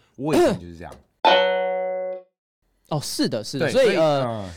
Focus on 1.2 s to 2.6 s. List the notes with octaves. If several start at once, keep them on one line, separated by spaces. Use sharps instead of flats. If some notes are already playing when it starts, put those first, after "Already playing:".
F#3 F#4 B4 A5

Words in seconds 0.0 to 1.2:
我以前就是这样，